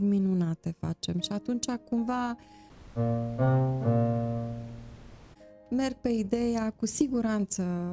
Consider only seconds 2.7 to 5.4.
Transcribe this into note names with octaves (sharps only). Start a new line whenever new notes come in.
A#2
C3
A#2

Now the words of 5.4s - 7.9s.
merg pe ideea, cu siguranță